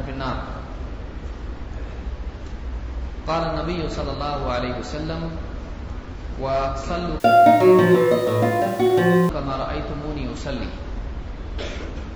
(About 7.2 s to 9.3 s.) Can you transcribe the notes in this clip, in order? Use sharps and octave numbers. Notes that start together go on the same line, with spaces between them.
F5
D#4
F#3
F3
E3
D#5
A2
F4
G3
F#4
F3